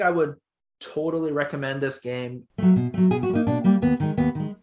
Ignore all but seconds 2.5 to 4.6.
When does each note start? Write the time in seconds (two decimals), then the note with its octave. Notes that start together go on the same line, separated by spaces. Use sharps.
2.58 F#3 A3
2.76 B2
2.94 F#3 A3
3.11 B2 G#4
3.23 F#4
3.29 G3
3.33 A#3 D#4
3.47 B2 D4
3.64 G3 A#3
3.82 D#2 B3
4.00 D#3 G#3
4.17 D#2 B3
4.35 D#3 G#3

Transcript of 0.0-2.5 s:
I would totally recommend this game